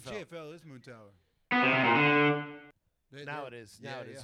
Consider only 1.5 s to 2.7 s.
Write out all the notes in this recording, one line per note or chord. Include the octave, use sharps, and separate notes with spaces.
B3
C3
C3
A#2
D3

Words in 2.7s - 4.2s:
They- now it is. they're- is. Now it is.